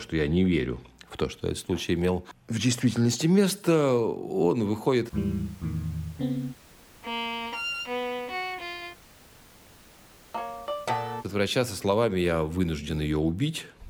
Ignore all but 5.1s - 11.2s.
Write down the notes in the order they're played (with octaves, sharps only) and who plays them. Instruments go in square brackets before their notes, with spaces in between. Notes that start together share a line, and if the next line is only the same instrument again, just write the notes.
[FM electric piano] D#2 G#2 E3 G3
E2 A2 D#3
C#3 B3 C4
[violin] A#3
F6
B3
F#4
F4
[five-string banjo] A#3 C#5
D5
[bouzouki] A#2 A4 [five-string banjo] B3 G5 B5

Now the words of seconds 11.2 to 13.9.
от врача со словами «я вынужден ее убить»,